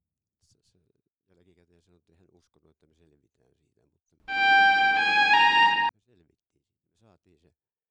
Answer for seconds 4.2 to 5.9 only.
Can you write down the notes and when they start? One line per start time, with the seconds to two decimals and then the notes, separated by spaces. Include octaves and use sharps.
4.32 G5
5.00 G#5
5.34 A#5